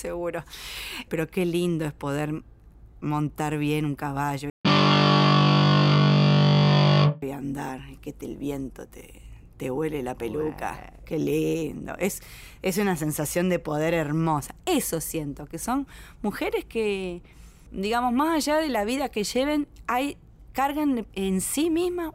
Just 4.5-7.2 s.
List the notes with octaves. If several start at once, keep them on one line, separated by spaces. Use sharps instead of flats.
D3 G3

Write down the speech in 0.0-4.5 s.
seguros. Pero qué lindo es poder montar bien un caballo